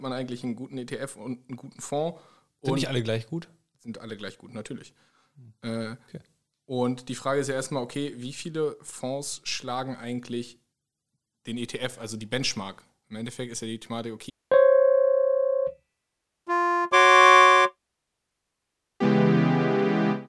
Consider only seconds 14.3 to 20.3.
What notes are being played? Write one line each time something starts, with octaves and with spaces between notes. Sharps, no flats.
C5 C#5
F4
F#4 C#5 C6 D6
C#3 E3 G#3 B3 G4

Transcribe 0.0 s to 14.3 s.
man eigentlich einen guten ETF und einen guten Fonds? Sind und nicht alle gleich gut? sind alle gleich gut, natürlich. Äh, Okay. und die Frage ist ja erstmal, okay, wie viele Fonds schlagen eigentlich den ETF, also die Benchmark? Im Endeffekt ist ja die Thematik, okay,